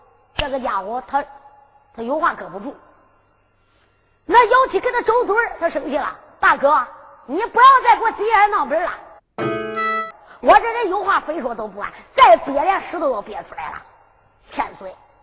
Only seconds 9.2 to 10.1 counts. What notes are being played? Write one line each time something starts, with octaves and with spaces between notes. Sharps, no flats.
C2 A#2 A3 G#4
E5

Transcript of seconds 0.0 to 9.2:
这个家伙，他他有话搁不住。那姚七跟他周嘴他生气了，大哥。你不要再给我急眼闹本了！